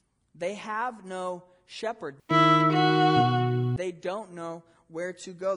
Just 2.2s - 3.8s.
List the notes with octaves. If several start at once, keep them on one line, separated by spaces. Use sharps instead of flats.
D#3 E4
F#4
B2